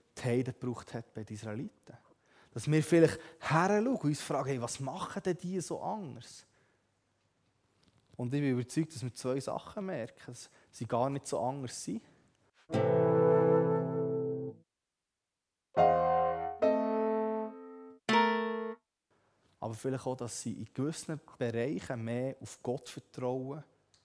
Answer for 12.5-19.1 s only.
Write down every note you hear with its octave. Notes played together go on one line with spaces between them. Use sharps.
A2 C3 E3 A3 A4
E2 C5 D#5 F5
A3 C4 A4 D#5
A3 A#4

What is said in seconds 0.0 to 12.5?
die Heiden gebraucht hat bei den Israeliten. Dass wir vielleicht heranschauen und uns fragen, hey, was machen denn die so anders? Und ich bin überzeugt, dass wir zwei Sachen merken. Dass sie gar nicht so anders sind,